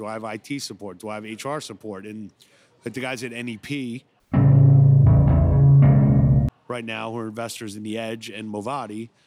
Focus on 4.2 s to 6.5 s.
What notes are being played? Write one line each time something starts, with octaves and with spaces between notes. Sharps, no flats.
A2 C#3 G3 C4
A1 E2 C#3
A1 E2
C#3
E1 C#2 A2 A#3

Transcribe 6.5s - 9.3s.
right now who are investors in the Edge and Movati,